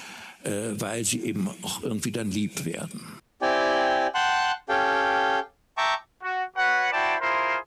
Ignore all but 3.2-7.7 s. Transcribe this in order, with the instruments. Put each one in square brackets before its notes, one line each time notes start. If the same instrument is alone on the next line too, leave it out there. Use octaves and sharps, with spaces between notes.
[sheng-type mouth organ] C4 E4 G4 D5 G5 G#5
F#5 G5 A5 C6 F#6
C#4 G4 A4 F5 G5
E5 G5 A5 A#5 C#6 D6
[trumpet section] F#4
F#4 B4 C#5 F#5
E4 F#4 C5 D5 G5 A5
E4 F4 G#4 A#4 C5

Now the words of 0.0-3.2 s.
äh, weil sie eben auch irgendwie dann lieb werden.